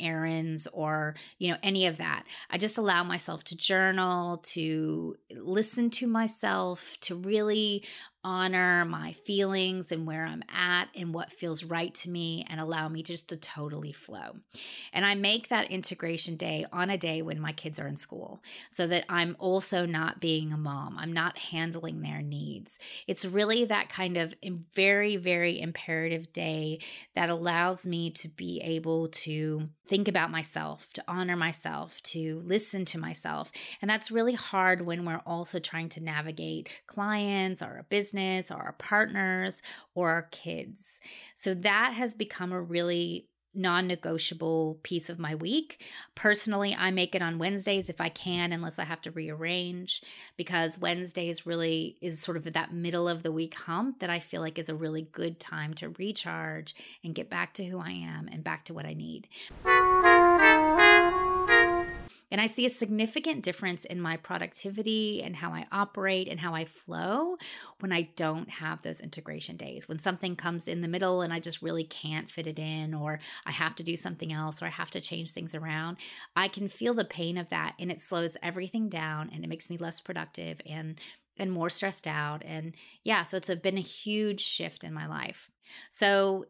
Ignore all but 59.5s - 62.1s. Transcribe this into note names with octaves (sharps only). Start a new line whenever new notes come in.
F#4 A4 B4
F4 G#4 A#4
D#4 G4 A4
F4 F#4 G#4
F#4
F4 G#4 A#4